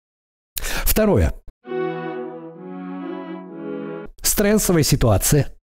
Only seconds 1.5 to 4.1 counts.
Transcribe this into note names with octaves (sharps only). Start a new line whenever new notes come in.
E3 B3 F#4
F#3 C#4
E4
E3 G#3 C#4